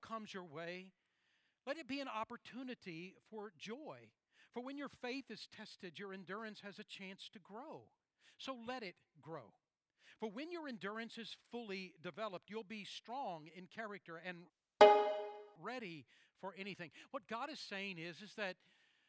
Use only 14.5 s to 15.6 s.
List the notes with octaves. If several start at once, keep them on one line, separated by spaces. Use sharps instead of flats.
G#4 D#5